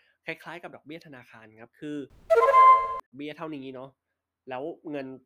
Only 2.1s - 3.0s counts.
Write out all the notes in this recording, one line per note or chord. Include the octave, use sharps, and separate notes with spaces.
E5
A#4
C6
C#5
C6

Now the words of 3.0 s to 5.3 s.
เบี้ยเท่านี้เนาะแล้วเงิน